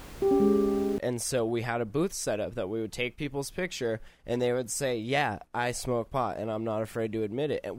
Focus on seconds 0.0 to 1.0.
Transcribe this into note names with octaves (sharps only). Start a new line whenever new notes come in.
G4
C#4
G#3